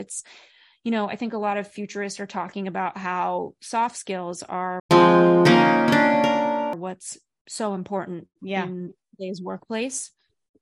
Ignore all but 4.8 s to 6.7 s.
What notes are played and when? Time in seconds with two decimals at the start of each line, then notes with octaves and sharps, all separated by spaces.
4.91 F3 G#3 C4
5.45 A#3 C#4 D#4
5.88 C#4 D4
6.24 A#4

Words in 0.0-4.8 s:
It's, you know, I think a lot of futurists are talking about how soft skills are